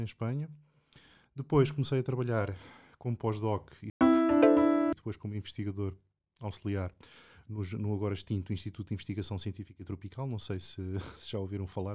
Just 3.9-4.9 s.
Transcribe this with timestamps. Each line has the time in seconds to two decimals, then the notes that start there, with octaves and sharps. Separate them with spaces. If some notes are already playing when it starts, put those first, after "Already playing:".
4.01 C4 E4
4.29 D4
4.42 A4 C5 E5
4.57 E4